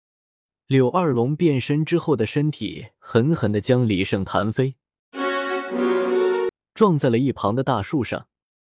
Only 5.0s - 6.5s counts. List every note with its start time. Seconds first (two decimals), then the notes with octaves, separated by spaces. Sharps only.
5.17 C#4 F#4
5.71 F#3 G3 B3 C#4 F4 G4
6.10 F#4 A4 A#4